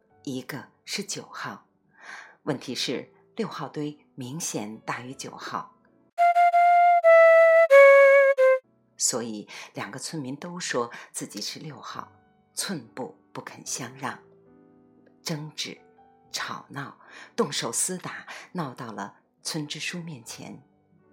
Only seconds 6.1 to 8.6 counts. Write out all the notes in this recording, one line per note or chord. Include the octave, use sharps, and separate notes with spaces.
F5
F5
F5
E5
C#5
C5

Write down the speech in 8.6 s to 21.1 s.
所以两个村民都说自己是六号，寸步不肯相让。争执、吵闹、动手厮打，闹到了村支书面前。